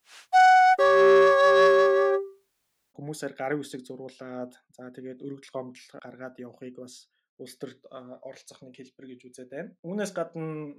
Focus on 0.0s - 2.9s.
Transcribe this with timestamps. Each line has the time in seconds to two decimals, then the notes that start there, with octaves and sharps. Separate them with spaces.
0.33 F#5
0.78 G4 C#5